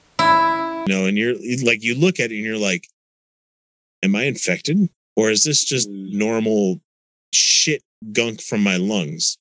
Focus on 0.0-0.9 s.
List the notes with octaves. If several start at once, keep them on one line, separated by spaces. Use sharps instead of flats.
E4